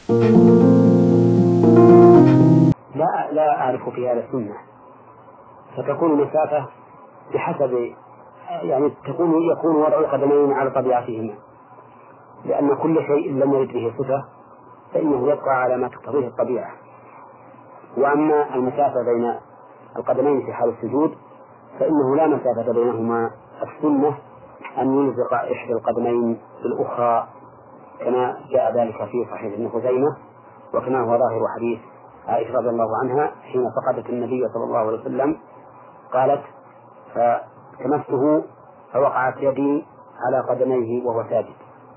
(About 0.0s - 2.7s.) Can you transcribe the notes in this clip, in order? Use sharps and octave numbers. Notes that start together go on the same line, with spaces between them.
A#2 A#3
A3
F3 A#3
A#3
A#2 C4
F3
A#2
F3
A#2 E4
F4
F3 F4
F4
C3 D#4
E3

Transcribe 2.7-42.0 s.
لا لا أعرف في هذا السنة. فتكون المسافة بحسب يعني تكون يكون وضع القدمين على طبيعتهما. لأن كل شيء لم يرد به صفة فإنه يبقى على ما تقتضيه الطبيعة. وأما المسافة بين القدمين في حال السجود فإنه لا مسافة بينهما. السنة أن يلزق إحدى القدمين بالأخرى كما جاء ذلك في صحيح ابن خزيمة وكما هو ظاهر حديث عائشة رضي الله عنها حين فقدت النبي صلى الله عليه وسلم قالت فتمسه فوقعت يدي على قدميه وهو ساجد.